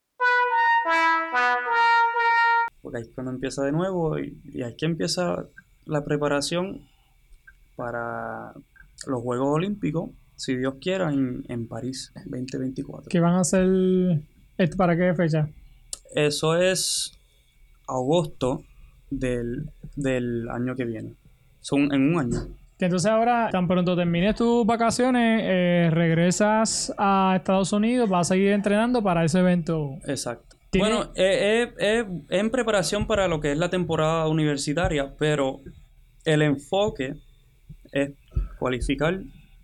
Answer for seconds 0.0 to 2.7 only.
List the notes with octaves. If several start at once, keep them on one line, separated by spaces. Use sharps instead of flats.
B4
A#5
E4
B3
A#4
A#4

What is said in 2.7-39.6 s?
Porque ahí es cuando empieza de nuevo y, y ahí es que empieza la preparación para los Juegos Olímpicos, si Dios quiera, en, en París 2024. ¿Qué van a hacer? ¿Para qué fecha? Eso es agosto del, del año que viene. Son en un año. Entonces ahora, tan pronto termines tus vacaciones, eh, regresas a Estados Unidos, vas a seguir entrenando para ese evento. Exacto. ¿Tiene- Bueno, eh, eh, eh, en preparación para lo que es la temporada universitaria, pero el enfoque es cualificar,